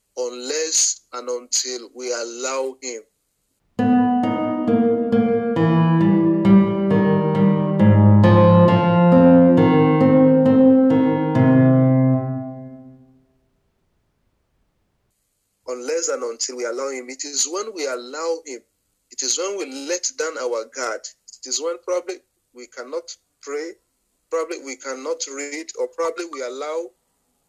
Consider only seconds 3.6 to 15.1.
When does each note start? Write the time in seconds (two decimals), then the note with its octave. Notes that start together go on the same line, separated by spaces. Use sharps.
3.79 B3
4.23 D#4
4.67 A#3
5.12 A#3
5.56 E3
6.01 G3
6.45 G3
6.90 D#3
7.35 G3
7.79 G#2
8.24 F3
8.68 F3
9.12 C4
9.57 D#3
10.01 C4
10.46 C4
10.90 D#3
11.35 C3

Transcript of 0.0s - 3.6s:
unless and until we allow him.